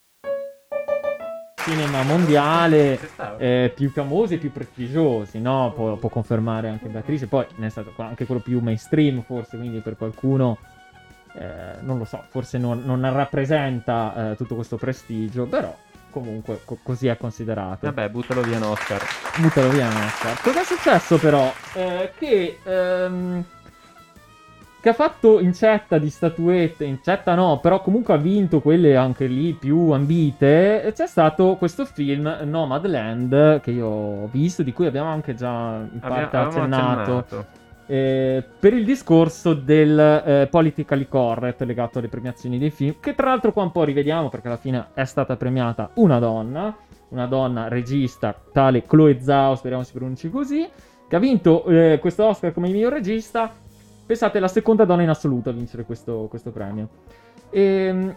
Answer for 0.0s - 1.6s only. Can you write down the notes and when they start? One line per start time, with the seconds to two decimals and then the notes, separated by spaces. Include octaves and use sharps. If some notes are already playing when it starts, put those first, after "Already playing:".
0.24 C#5
0.72 D5
0.88 D5
1.04 D5
1.20 E5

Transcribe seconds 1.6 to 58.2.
cinema mondiale eh, più famosi e più prestigiosi, no? Può, può confermare anche Beatrice, poi ne è stato anche quello più mainstream, forse, quindi per qualcuno, eh, non lo so, forse non, non rappresenta eh, tutto questo prestigio, però comunque co- così è considerato. Vabbè, buttalo via un Oscar. Buttalo via, Oscar. Cosa è successo però? Eh, che... ehm, che ha fatto incetta di statuette, incetta no, però comunque ha vinto quelle anche lì più ambite. C'è stato questo film Nomadland che io ho visto, di cui abbiamo anche già in parte accennato. accennato. eh, per il discorso del eh, politically correct legato alle premiazioni dei film, che tra l'altro qua un po' rivediamo perché alla fine è stata premiata una donna, una donna regista, tale Chloe Zhao, speriamo si pronunci così, che ha vinto eh, questo Oscar come miglior regista. Pensate, la seconda donna in assoluto a vincere questo, questo premio. E,